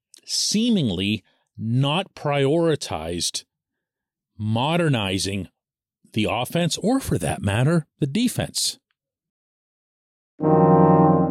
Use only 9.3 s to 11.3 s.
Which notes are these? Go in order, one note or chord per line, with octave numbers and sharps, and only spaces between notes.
F#2 D#3 F3 C4 D4